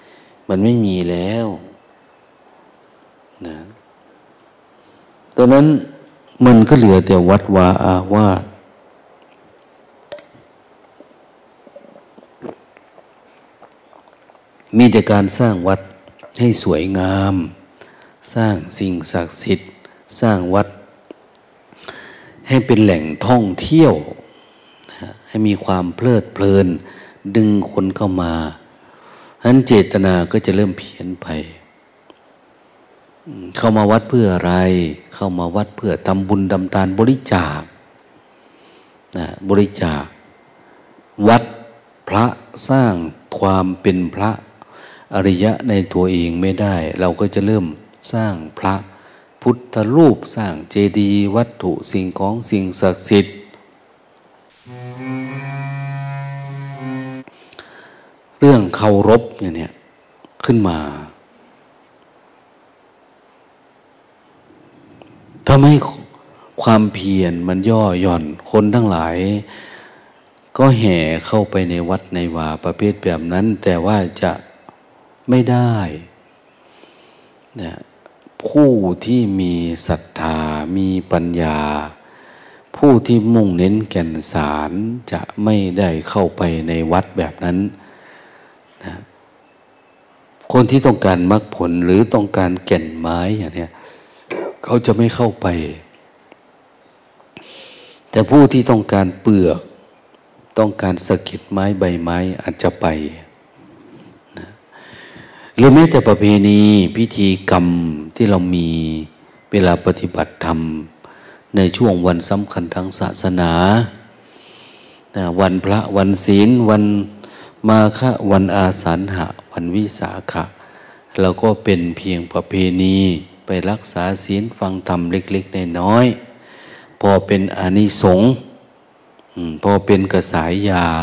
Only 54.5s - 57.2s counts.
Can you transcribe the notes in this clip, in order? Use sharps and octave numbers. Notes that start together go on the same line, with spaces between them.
B2
C3
C#3
C#3
C3